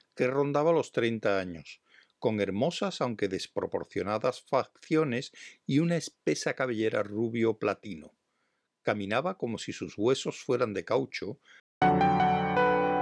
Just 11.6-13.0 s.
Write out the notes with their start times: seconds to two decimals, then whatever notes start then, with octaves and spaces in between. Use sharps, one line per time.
11.82 F2 D3 F#3 F#5
12.01 G5
12.20 F#5
12.57 B4